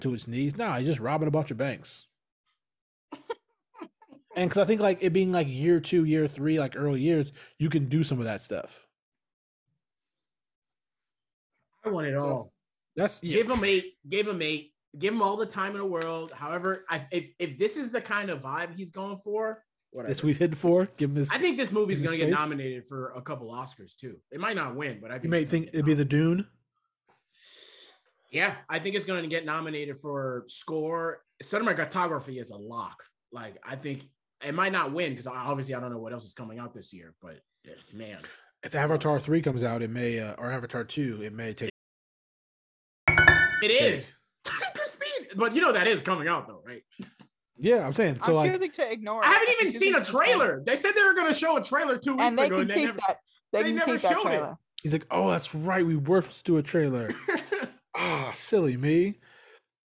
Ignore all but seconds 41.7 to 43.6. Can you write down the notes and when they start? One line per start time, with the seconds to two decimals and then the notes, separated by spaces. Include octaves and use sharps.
43.08 C#7
43.18 F#6
43.28 A6